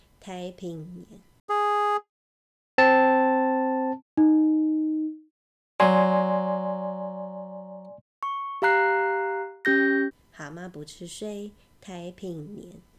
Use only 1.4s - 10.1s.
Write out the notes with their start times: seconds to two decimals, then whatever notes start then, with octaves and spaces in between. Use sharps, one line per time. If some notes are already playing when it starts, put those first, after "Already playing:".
1.49 G#4
2.78 C4 A5
4.17 D#4
5.80 F#3 D5 G#5 C6
8.23 C#6
8.62 G4 F5 A#5 F#6 C7
9.65 C#4 G4 G6 A#6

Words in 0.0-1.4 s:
太平年。